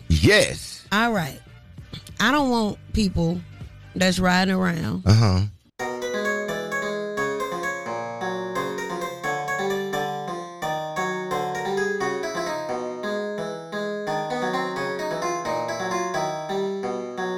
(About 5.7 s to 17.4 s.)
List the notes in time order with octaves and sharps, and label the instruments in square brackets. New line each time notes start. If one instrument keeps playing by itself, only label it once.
[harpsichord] B2 A#4
B4
G#3
C#5
E3 D5
C#5
G#3
C#3 C#5
C5
F3
C#5
A#2
F#3
C#3 C5
A#4
F3
C5
D3 C#5
C#5
G3
D5
D3 D5
F3
D#3 D5
F#3 C#5
D3 C5
A#4
G3
G#4
C#3 F#4
E4
F3 E4
D#4
B2
G#3
E3
G#3
D#3 D4
B3
F#3
C4
C#3 C#4
D#4
E3
F4
A#2 D#4
E4
F#3
F4
D#3 E4
G3
B2
F#3